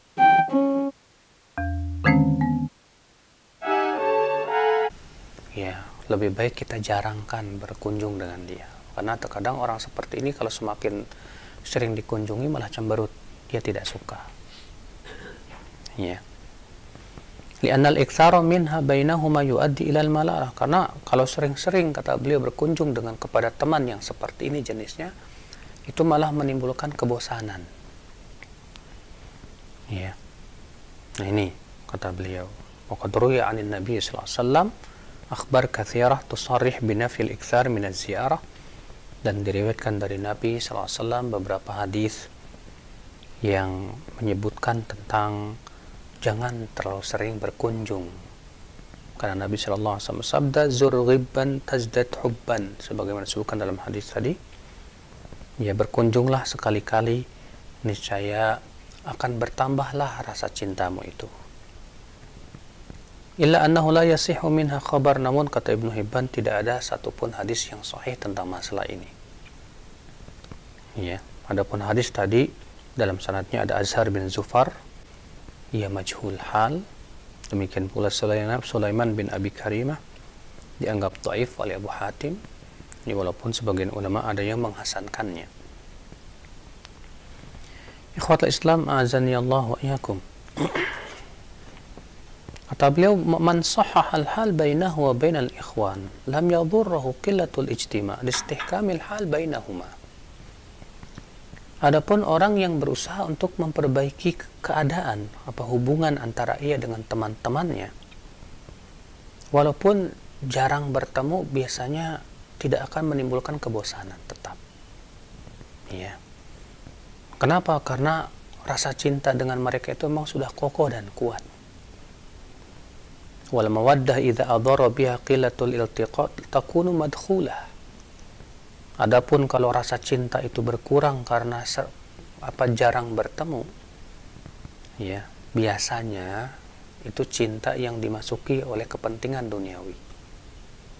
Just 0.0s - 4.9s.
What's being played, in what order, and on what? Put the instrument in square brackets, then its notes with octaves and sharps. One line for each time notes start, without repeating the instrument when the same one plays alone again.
[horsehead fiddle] G5
C#4
[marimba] E2
D3 D#3 G#3 C4 C#4
B3
[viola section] D#4 G4 E5 F#5 G#5
D3 G4 A4 C#5 A5
A4 F5 F#5 G#5 A#5 B5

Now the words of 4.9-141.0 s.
ya lebih baik kita jarangkan berkunjung dengan dia. Karena terkadang orang seperti ini kalau semakin sering dikunjungi malah cemberut dia tidak suka ya Li'annal iktsara minha bainahuma yuaddi ilal malalah. Karena kalau sering-sering kata beliau berkunjung dengan kepada teman yang seperti ini jenisnya, itu malah menimbulkan kebosanan. Ya. Nah ini kata beliau. Ruya 'anil Nabi sallallahu alaihi wasallam akhbar katsirah tusarrih binafil iktsar min ziyarah dan diriwayatkan dari Nabi wasallam beberapa hadis yang menyebutkan tentang jangan terlalu sering berkunjung. Karena Nabi Shallallahu Alaihi Wasallam sabda zur ghibban tazdad hubban. Sebagaimana disebutkan dalam hadis tadi ya berkunjunglah sekali-kali niscaya akan bertambahlah rasa cintamu itu illa annahu la yasihu minha khabar. Namun kata Ibnu Hibban tidak ada satupun hadis yang sahih tentang masalah ini. Ya adapun hadis tadi dalam sanadnya ada Azhar bin Zufar. Ia majhul hal. Demikian pula Sulaiman, Sulaiman bin Abi Karimah. Dianggap taif oleh Abu Hatim. Ini walaupun sebagian ulama ada yang menghasankannya. Ikhwatul Islam azani Allah wa iyakum kata beliau man sahah al-hal bainahu wa bainal ikhwan lam yadurruhu qillatul ijtima' listihkamil hal bainahuma Adapun orang yang berusaha untuk memperbaiki keadaan apa hubungan antara ia dengan teman-temannya, walaupun jarang bertemu, biasanya tidak akan menimbulkan kebosanan tetap. Ya. Kenapa? Karena rasa cinta dengan mereka itu memang sudah kokoh dan kuat. Wal mawaddah idza adara biha qillatul iltiqat takunu madkhulah Adapun kalau rasa cinta itu berkurang karena apa jarang bertemu, ya biasanya itu cinta yang dimasuki oleh kepentingan duniawi.